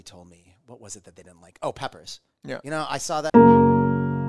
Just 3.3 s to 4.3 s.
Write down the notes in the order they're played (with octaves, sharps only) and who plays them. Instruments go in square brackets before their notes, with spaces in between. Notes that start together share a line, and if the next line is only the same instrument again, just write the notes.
[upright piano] F#2 C#3 F#3 [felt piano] A#3